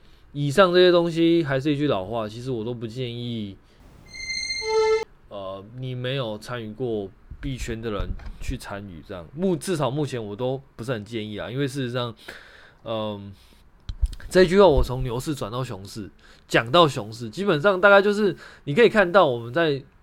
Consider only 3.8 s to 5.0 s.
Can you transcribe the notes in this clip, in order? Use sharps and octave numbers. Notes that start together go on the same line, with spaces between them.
C7
A4